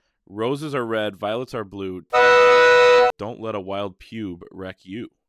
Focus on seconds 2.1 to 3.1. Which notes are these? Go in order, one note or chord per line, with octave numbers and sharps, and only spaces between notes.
B4 D#5 F#5 D#6 E6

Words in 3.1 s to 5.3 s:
Don't let a wild pube wreck you.